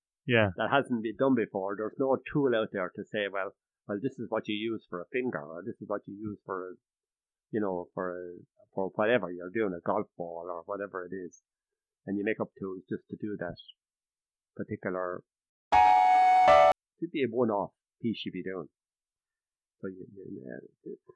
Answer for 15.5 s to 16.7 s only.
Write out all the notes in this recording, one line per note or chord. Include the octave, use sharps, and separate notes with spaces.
F#5 G#5 A#5
D5 E5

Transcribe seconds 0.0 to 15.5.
Yeah. that hasn't been done before. There's no tool out there to say, well, well, this is what you use for a finger, or this is what you use for, a, you know, for a, for whatever you're doing, a golf ball or whatever it is, and you make up tools just to do that particular,